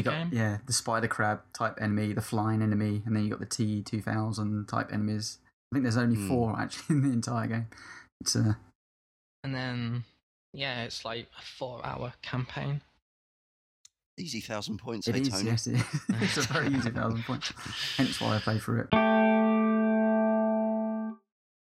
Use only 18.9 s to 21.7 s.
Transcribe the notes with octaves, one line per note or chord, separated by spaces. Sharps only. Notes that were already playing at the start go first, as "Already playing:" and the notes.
A3 G4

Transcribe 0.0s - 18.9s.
You got game. yeah, the spider crab type enemy, the flying enemy, and then you got the T two thousand type enemies. I think there's only Hmm. four actually in the entire game. It's uh, and then yeah, it's like a four-hour campaign. Easy thousand points, it hey, is Tony. yes, it is. it's a very easy thousand points. Hence why I play for it.